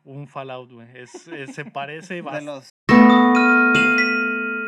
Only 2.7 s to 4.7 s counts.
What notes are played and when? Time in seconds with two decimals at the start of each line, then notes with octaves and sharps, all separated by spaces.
2.89 A3 B3 A#6
3.10 D#6
3.35 F6 D#7
3.75 F5 D#7 E7 F#7
3.98 B6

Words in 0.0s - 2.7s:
un Fallout, güey. Es, es- se parece De bast- los